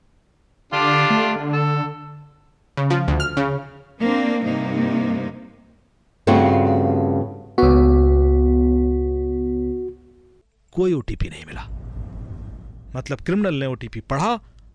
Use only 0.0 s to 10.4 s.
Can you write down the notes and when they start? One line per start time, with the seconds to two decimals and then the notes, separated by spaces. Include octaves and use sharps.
0.73 D3 D4 F4 G4
1.10 A3
1.36 D3
1.52 A4
2.77 C#3
2.90 F3
3.08 D2
3.20 F6
3.37 C#3
4.01 A#3 C4 D4
4.44 G2 C3 A#3 D#4
6.27 G2 C#3 A3 C4 F4 F#4
7.58 C#2 B3 F#4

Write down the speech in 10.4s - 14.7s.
कोई ओटीपी नहीं मिला। मतलब क्रिमिनल ने ओटीपी पढ़ा